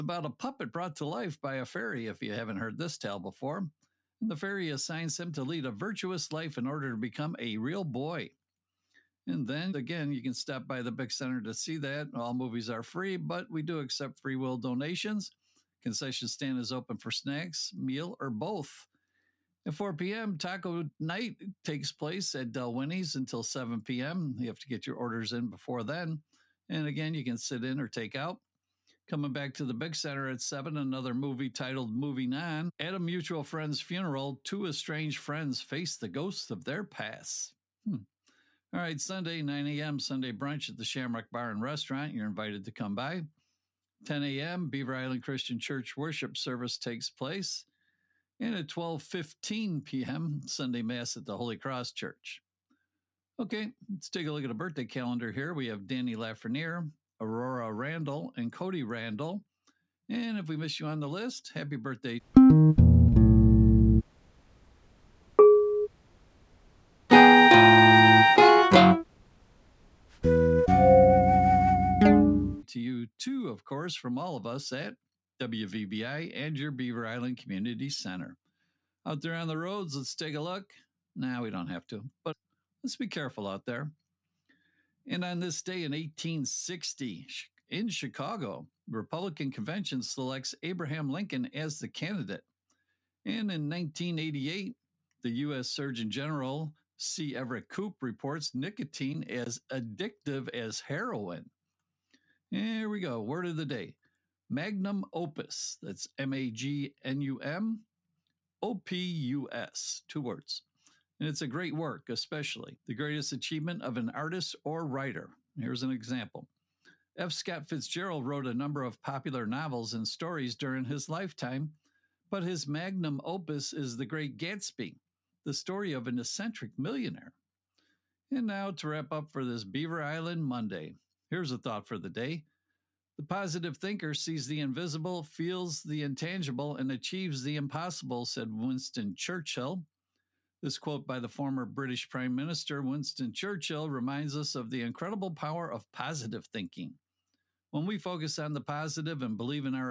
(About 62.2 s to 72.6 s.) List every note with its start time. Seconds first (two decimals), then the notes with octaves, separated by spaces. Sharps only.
62.37 C4
62.50 D#3
62.78 E2 A#2
63.12 B1 A2
65.39 G#4
67.11 B3 G#4 G5 A#5
67.51 A2 F4
68.38 F4 F#4 G#4
68.71 F#2 F#3 E4 F5
70.24 E2 B4
70.68 C2 F#2 F4 C5 D5 F#5
72.01 G#3 D4 G#4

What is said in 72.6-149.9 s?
to you too, of course, from all of us at WVBI and your Beaver Island Community Center. Out there on the roads, let's take a look. Now we don't have to, but let's be careful out there. And on this day in 1860, in Chicago, Republican convention selects Abraham Lincoln as the candidate. And in 1988, the U.S. Surgeon General C. Everett Koop reports nicotine as addictive as heroin. Here we go. Word of the day magnum opus. That's M A G N U M O P U S. Two words. And it's a great work, especially the greatest achievement of an artist or writer. Here's an example F. Scott Fitzgerald wrote a number of popular novels and stories during his lifetime, but his magnum opus is The Great Gatsby, the story of an eccentric millionaire. And now to wrap up for this Beaver Island Monday, here's a thought for the day. The positive thinker sees the invisible, feels the intangible, and achieves the impossible, said Winston Churchill. This quote by the former British Prime Minister Winston Churchill reminds us of the incredible power of positive thinking. When we focus on the positive and believe in our